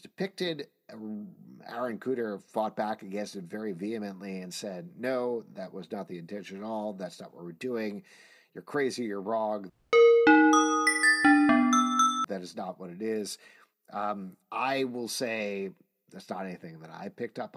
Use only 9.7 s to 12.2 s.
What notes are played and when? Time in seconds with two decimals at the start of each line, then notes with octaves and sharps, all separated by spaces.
9.93 A#4
10.27 D#4
10.53 D#6
10.87 B6
11.03 A6
11.25 D4
11.49 B3
11.73 E6
11.99 E6